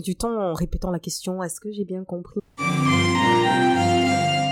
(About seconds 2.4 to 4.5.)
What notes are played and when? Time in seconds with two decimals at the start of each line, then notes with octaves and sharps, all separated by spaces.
2.58 D3 F3 C4 D6
2.87 G2 F3 C4 F4 C6
3.17 A#2 G3 A#3 D4 F4 A#5
3.46 C3 G3 C4 F4 G5
3.75 G2 F3 C4 F4 F5
4.04 D3 G3 C4 F5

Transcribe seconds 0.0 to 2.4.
du temps en répétant la question, est-ce que j'ai bien compris?